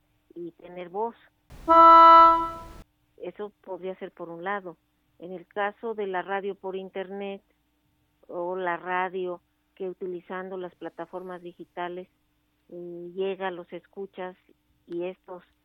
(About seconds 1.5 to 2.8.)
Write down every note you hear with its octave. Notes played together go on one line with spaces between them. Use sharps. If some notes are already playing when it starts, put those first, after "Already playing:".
E4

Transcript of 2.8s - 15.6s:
Eso podría ser por un lado. En el caso de la radio por internet o la radio que utilizando las plataformas digitales eh, llega a los escuchas y estos